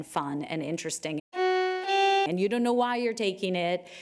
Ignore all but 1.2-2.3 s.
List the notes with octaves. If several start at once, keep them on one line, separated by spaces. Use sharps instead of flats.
F#4
G4